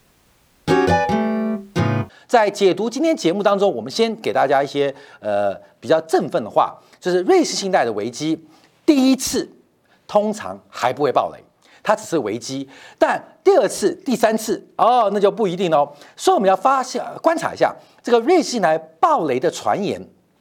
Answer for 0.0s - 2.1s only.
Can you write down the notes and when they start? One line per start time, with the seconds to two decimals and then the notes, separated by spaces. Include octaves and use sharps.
0.68 C#4 D#4 F#4 G4 A#4 C#5
0.87 B4 D5 E5 G#5
1.09 G3 A3
1.76 A2 C#3 B3 D#4 F4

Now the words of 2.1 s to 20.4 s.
在解读今天节目当中，我们先给大家一些呃比较振奋的话，就是瑞士信贷的危机，第一次通常还不会爆雷，它只是危机。但第二次、第三次哦，那就不一定哦。所以我们要发现观察一下这个瑞士信贷爆雷的传言。